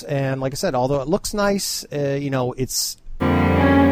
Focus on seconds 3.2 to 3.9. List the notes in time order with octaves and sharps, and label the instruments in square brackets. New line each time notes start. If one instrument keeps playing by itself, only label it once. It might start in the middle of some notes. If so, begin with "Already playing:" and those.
Already playing: [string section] F2 D3 G3 A#3
[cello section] C#4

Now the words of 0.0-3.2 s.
And like I said, although it looks nice, uh, you know, it's